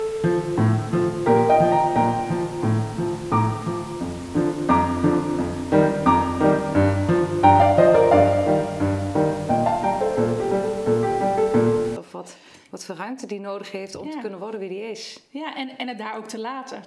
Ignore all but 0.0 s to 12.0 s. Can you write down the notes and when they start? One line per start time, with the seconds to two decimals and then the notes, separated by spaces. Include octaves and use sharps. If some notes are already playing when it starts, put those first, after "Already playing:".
Already playing: A4
0.24 F3
0.58 A2
0.93 F3
1.26 A#2 G4 A#4
1.49 D#5 G5
1.60 F3
1.72 G5 A#5
1.96 A#2 G5 A#5
2.30 F3
2.63 A2
2.98 F3
3.32 A2 A#5 D6
3.66 F3
4.00 F2
4.34 D3 F3
4.69 F2 A#5 D6
5.03 D3 F3
5.38 F2
5.72 D#3 G3
6.06 F2 A#5 D6
6.40 D#3 G3
6.75 G2
7.08 F3
7.43 G2 G5 A#5
7.60 D5 F5
7.78 F3 C5 D#5
7.94 A#4 D5
8.11 G2 D5 F5
8.46 D#3 G3
8.80 G2
9.15 D#3 G3
9.49 A#2 D#5 G5
9.66 F5 A5
9.83 G3 G5 A#5
10.01 A4 C5
10.17 A#2 A4
10.40 G4
10.51 G3
10.63 A4
10.86 A#2 A4
11.03 G4
11.20 G3 G4
11.38 A4
11.54 A#2 A4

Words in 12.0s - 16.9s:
Of wat, wat voor ruimte die nodig heeft om te kunnen worden wie die is. Ja, en, en het daar ook te laten.